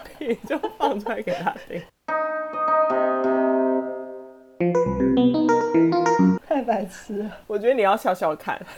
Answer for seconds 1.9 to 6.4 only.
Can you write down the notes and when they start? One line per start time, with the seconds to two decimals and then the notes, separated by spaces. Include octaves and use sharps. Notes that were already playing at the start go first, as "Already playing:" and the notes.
2.08 D#4
2.53 D#5
2.68 D#4
2.90 C3
3.24 C3
4.61 F3
4.75 B4
4.86 C2
5.00 C3
5.17 B3
5.34 D#4
5.49 A#4
5.61 A#4
5.74 E3
5.92 F4
6.06 A#4
6.19 F#2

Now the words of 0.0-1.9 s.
你 就放出来给他听。